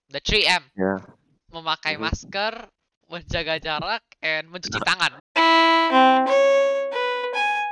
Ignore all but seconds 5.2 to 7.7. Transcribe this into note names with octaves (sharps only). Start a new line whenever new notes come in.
E4
C4
C#5
B4
G#5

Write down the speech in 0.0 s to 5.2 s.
The 3M. Yeah. Memakai hmm masker, menjaga jarak and mencuci tangan.